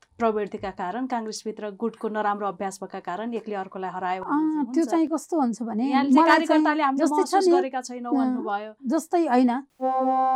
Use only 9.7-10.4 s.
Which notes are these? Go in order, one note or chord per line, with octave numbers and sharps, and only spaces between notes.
C4
C4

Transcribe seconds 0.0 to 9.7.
प्रवृत्तिका कारण काङ्ग्रेसभित्र गुटको नराम्रो अभ्यास भएका कारण एकले अर्कोलाई हरायो त्यो। चाहिँ कस्तो हुन्छ भने जस्तै होइन